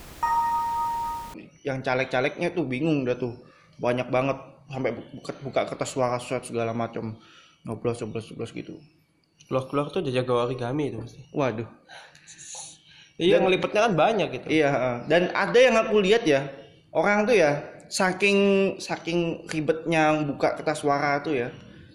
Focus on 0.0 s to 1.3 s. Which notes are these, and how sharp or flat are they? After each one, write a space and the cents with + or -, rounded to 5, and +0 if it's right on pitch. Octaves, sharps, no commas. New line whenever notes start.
A#5 +0 D#6 +0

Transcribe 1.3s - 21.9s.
yang caleg-calegnya tuh bingung dah tuh, banyak banget sampai buka, buka kertas suara surat segala macam, nyoblos nyoblos nyoblos gitu. keluar-keluar tuh udah jaga origami itu pasti Waduh. iya ngelipetnya kan banyak gitu Iya. Dan ada yang aku lihat ya, orang tuh ya saking saking ribetnya buka kertas suara tuh ya,